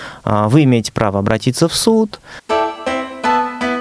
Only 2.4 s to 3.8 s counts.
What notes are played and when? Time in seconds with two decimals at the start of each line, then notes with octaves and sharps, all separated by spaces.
2.49 E4 A4 D5 G5
2.86 C4 E4
3.23 B3 B4 E5 A5
3.61 B3 E4